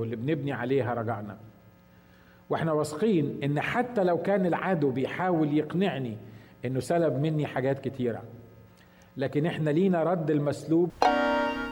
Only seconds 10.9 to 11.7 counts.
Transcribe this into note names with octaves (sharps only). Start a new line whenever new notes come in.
B3 C#4 D#4 A#4 D5 F#5 G#5